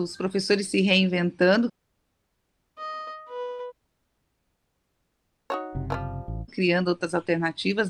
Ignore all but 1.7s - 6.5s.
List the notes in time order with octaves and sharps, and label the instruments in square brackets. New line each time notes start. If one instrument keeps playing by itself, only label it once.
[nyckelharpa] D#5
B4
[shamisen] D#4 F#4 C#5
[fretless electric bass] F#1 C3
[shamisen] E3 F3 G3
[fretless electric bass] A1